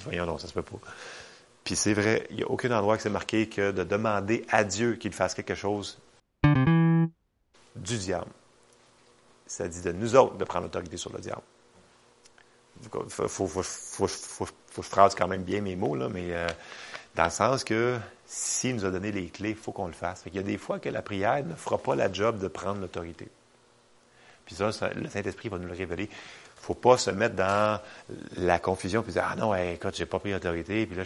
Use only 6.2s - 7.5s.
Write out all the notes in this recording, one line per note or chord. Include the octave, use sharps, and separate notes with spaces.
D3
C3
E3